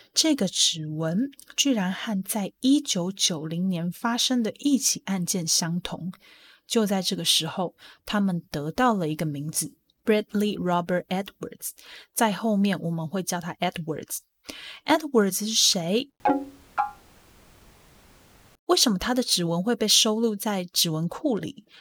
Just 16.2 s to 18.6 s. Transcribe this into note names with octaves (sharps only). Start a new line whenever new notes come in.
C#4 D4 F#4 C5 F#5 G#5
G5 G#5 C6 D6 E6 F6